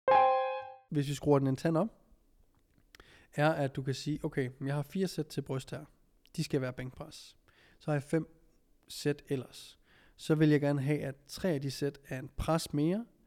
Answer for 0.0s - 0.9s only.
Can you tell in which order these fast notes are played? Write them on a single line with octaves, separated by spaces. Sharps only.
C5 G#5 G5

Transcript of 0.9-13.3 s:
hvis vi skruer den en tand op, er, at du kan sige, okay, jeg har fire sæt til bryst her. De skal være bænkpres. Så har jeg fem sæt ellers. Så vil jeg gerne have, at tre af de sæt er en pres mere,